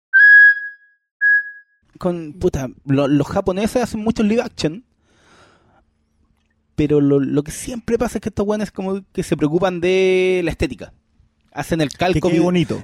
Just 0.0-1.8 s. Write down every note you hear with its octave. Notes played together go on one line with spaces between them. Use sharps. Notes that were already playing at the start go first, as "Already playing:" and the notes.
G6
G#6
G#6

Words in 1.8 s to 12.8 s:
Con, puta, lo- los japoneses hacen muchos live action. Pero lo, lo que siempre pasa es que estos buenos como que se preocupan de la estética. Hacen el calco, vi- bonito.